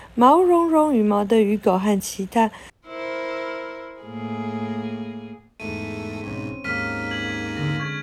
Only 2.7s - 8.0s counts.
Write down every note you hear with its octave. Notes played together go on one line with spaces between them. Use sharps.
E4 A#4 C5
A2 A#3 G#4
E2 G#2 A3 D#7
B1 G#2 C4 C#4 C#5
D#2 G#2 A#3 F6 B6 D#7
G#6 F#7
D3 G#3 A#6
C#6 G#6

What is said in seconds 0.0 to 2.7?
毛茸茸羽毛的鱼狗和其他